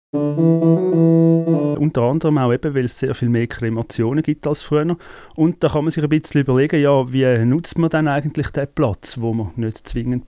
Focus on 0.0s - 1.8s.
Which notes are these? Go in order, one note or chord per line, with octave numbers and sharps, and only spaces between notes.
D3
E3
E3
F#3
E3
E3
D3